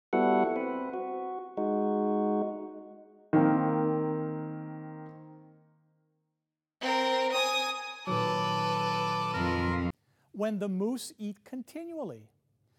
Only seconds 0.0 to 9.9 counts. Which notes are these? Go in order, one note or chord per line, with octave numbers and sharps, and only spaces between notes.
G3 B3 E4 F#4 A4 F#5
C4 B4
F#4
G#3 D#4 F#4
D#3 A#3 C4
C4 A#4
G#5 D#6
A#2 D#3 F#3 A4 B4 D6
F2 F3 A#4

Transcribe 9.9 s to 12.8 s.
when the moose eat continually.